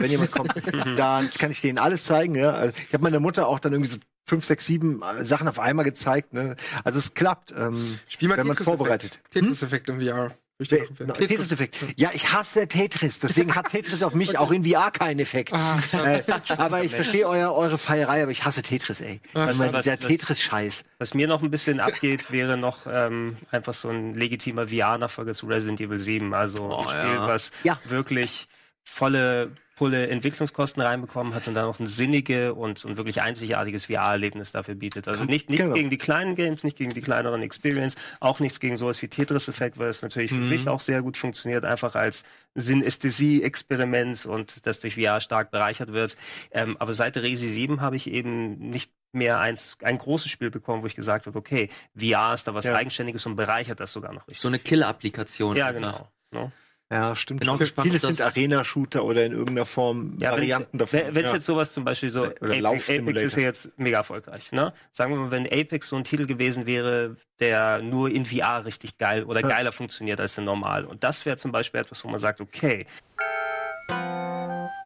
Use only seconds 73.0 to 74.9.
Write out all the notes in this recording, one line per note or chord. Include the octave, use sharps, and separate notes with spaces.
G#4 A4 E5 G5 F6 C#7
F3 B3 C4 B4 F#5
G5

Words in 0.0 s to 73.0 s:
wenn jemand kommt, dann kann ich denen alles zeigen. Ja? Also ich habe meiner Mutter auch dann irgendwie so fünf, sechs, sieben äh, Sachen auf einmal gezeigt. Ne? Also es klappt, ähm, Spiel mal wenn man Tetris-Effekt. vorbereitet. Tetris-Effekt im VR. No, Tetris-Effekt. Ja, ich hasse Tetris. Deswegen hat Tetris auf mich auch in VR keinen Effekt. Ah, äh, aber ich verstehe euer, eure Feierei, aber ich hasse Tetris, ey. Weil man was- dieser Tetris-Scheiß. Was mir noch ein bisschen abgeht, wäre noch ähm, einfach so ein legitimer VR-Nachfolger zu Resident Evil 7. Also Oh, ein Spiel, ja. was Ja. wirklich volle Pulle Entwicklungskosten reinbekommen hat und dann auch ein sinnige und, und wirklich einzigartiges VR-Erlebnis dafür bietet. Also nicht nichts Genau. gegen die kleinen Games, nicht gegen die kleineren Experience, auch nichts gegen sowas wie Tetris-Effekt, weil es natürlich für sich auch sehr gut funktioniert, einfach als Synästhesie-Experiment und das durch VR stark bereichert wird. Ähm, aber seit Resi 7 habe ich eben nicht mehr eins, ein großes Spiel bekommen, wo ich gesagt habe, okay, VR ist da was Ja. Eigenständiges und bereichert das sogar noch richtig. So eine Killer-Applikation. Ja, einfach. genau. Ne? Ja, stimmt. Bin auch gespannt, Vieles ob sind Arena-Shooter oder in irgendeiner Form Ja, Varianten davon. Wenn es ja. jetzt sowas zum Beispiel so, Oder Apex. Apex ist ja jetzt mega erfolgreich, ne? Sagen wir mal, wenn Apex so ein Titel gewesen wäre, der nur in VR richtig geil oder geiler funktioniert als in normal. Und das wäre zum Beispiel etwas, wo man sagt, okay,